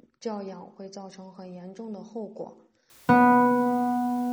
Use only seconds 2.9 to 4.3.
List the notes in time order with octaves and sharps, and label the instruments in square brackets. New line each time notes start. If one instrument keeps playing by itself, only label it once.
[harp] B3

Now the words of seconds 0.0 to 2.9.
教养会造成很严重的后果，